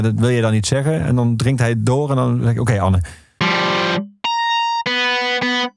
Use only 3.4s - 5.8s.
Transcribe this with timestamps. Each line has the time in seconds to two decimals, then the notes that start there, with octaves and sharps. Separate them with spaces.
3.41 F3 G3
4.25 A#5
4.87 B3
5.42 B3